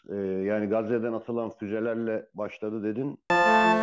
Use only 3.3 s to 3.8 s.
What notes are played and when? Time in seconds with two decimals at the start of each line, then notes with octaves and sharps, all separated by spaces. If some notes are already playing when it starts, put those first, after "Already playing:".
Already playing: F3 A5
3.45 A3